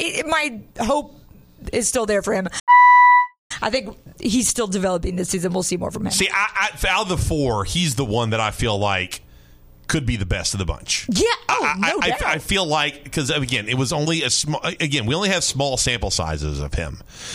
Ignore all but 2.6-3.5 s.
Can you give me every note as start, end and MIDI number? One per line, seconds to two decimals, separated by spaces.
2.68 3.20 83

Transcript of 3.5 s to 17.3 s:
I think he's still developing this season. We'll see more from him. See, I, I, out of the four, he's the one that I feel like could be the best of the bunch. Yeah. Oh, I, no I, doubt. I, I feel like because again, it was only a small. Again, we only have small sample sizes of him.